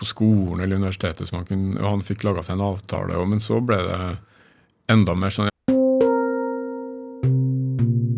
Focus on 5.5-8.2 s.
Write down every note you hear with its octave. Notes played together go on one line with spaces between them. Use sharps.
C4
A#4
C3
A#2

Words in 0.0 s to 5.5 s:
på skolen eller universitetet som han kunne Og han fikk laga seg en avtale, og, men så ble det enda mer sånn